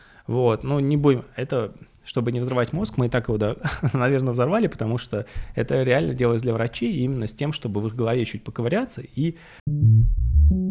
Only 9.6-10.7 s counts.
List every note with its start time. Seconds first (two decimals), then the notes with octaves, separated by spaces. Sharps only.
9.67 D3
9.82 A2
10.02 F1
10.17 A#1
10.33 D2
10.51 F#3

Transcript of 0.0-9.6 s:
Вот, ну не будем, это, чтобы не взрывать мозг, мы и так его, да, наверное, взорвали, потому что это реально делалось для врачей именно с тем, чтобы в их голове чуть поковыряться и